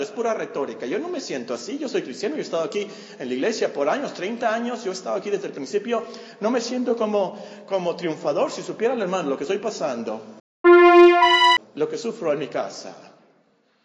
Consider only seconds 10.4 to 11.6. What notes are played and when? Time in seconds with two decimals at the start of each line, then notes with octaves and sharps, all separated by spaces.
10.64 F4
11.21 B5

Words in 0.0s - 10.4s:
Es pura retórica. Yo no me siento así, yo soy cristiano, yo he estado aquí en la iglesia por años, 30 años, yo he estado aquí desde el principio, no me siento como, como triunfador. Si supiera el hermano lo que estoy pasando,